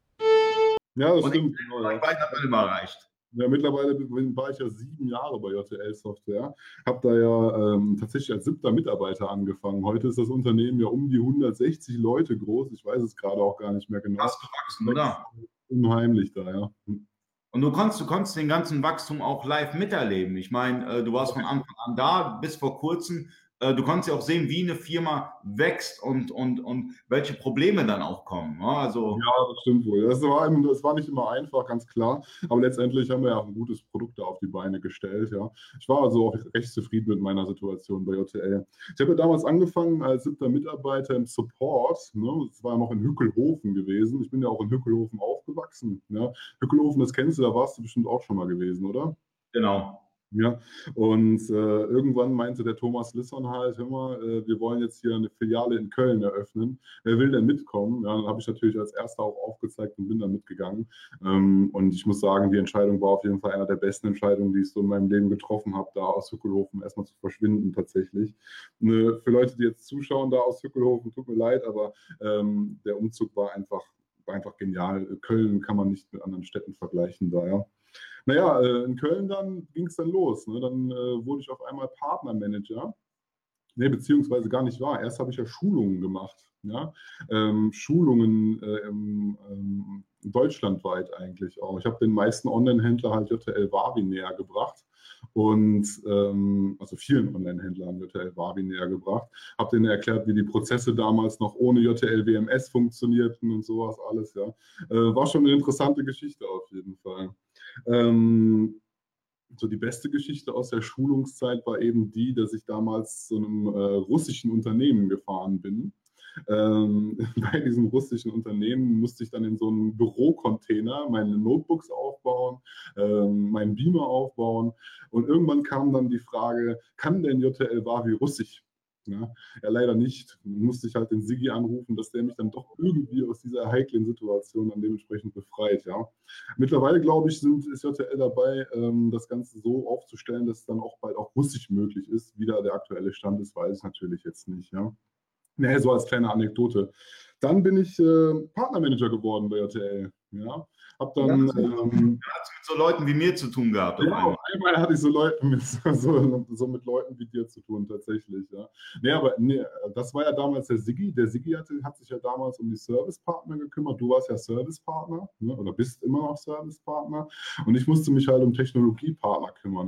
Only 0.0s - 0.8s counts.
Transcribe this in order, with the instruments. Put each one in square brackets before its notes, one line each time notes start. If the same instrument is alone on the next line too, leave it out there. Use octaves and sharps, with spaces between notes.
[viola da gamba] A4